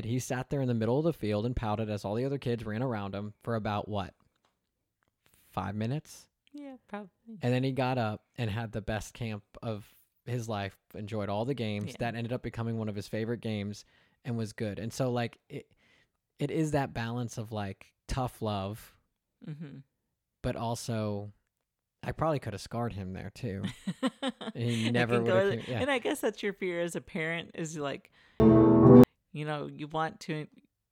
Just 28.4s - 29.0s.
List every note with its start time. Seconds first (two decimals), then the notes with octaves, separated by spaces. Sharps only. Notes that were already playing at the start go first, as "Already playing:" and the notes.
Already playing: E2 B2 A3
28.82 B2 G3 B3 F#4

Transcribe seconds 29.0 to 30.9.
you know, you want to,